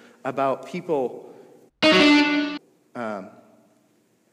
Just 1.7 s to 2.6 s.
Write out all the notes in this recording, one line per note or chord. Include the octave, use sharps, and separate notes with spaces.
D#4
F#3
D4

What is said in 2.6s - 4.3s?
um,